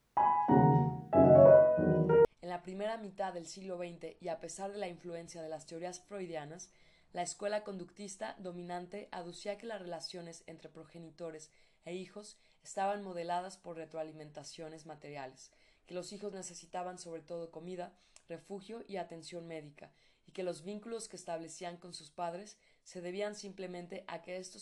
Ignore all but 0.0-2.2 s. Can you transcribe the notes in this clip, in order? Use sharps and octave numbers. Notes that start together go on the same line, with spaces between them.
G#5 B5
E1 D#2 C#3 F#5 A#5
F#1 F#2 D#3 F#3 E5 G#5
D#5 F#5
C#5 E5
B4 D#5
E2 D#3 F#3
A#4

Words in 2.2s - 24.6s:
En la primera mitad del siglo XX y a pesar de la influencia de las teorías freudianas, la escuela conductista dominante aducía que las relaciones entre progenitores e hijos estaban modeladas por retroalimentaciones materiales, que los hijos necesitaban sobre todo comida, refugio y atención médica, y que los vínculos que establecían con sus padres se debían simplemente a que éstos